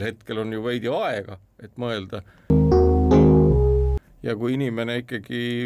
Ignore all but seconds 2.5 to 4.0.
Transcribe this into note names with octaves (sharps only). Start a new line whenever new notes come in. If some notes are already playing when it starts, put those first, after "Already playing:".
Already playing: D#2 D#3 G#3 C4 A#4
D#2 F#4
D#3 G#3 C4 G#4
C2